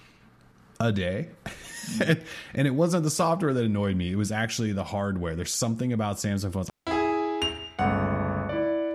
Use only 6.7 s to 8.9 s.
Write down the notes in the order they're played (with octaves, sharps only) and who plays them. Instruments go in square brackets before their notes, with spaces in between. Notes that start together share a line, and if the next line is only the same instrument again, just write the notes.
[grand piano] E4 G#4
F7
[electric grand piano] G1 C#2 A3 [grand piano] F#5
[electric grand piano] E4 D5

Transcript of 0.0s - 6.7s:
a day. and it wasn't the software that annoyed me. It was actually the hardware. There's something about Samsung phones.